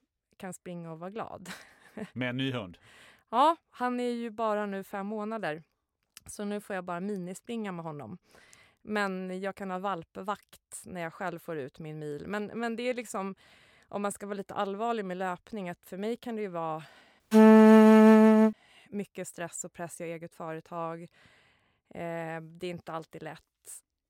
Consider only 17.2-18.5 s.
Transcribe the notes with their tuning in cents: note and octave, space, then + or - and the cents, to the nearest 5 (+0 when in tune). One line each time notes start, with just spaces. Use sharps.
A3 -15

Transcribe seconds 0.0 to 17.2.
kan springa och vara glad. Med en ny hund? ja, han är ju bara nu fem månader. Så nu får jag bara minispringa med honom. Men jag kan ha valpvakt när jag själv får ut min mil. Men, men det är liksom om man ska vara lite allvarlig med löpning, att för mig kan det ju vara